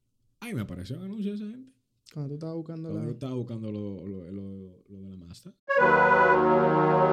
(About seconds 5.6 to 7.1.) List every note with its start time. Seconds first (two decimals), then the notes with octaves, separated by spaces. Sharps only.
5.69 C#5
5.77 D#2 D#3 F#3 B4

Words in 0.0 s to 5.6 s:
Ahí me apareció un anuncio de esa gente. Cuando tú estabas buscando Cuando yo estaba buscando lo, lo, lo, lo de la Mazda.